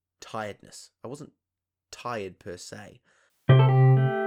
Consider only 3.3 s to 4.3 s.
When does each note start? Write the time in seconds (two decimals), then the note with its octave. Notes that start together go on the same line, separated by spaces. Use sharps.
3.49 C3 G4
3.59 A4
3.69 G4
3.97 A3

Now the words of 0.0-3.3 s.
tiredness. I wasn't tired per se.